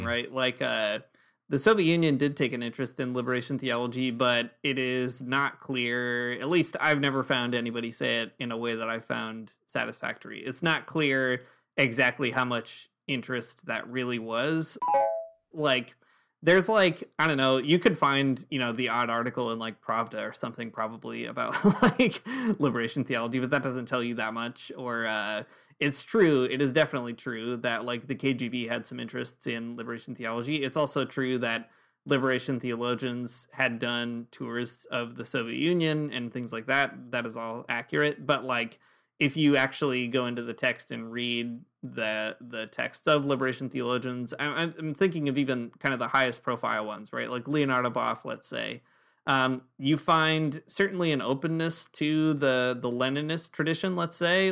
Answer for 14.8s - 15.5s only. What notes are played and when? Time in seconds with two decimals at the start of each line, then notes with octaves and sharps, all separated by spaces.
14.82 B5
14.88 G#5
14.94 C#5
15.00 E5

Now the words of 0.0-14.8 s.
Mhm. right? Like uh, the Soviet Union did take an interest in liberation theology, but it is not clear. At least I've never found anybody say it in a way that I found satisfactory. It's not clear exactly how much interest that really was.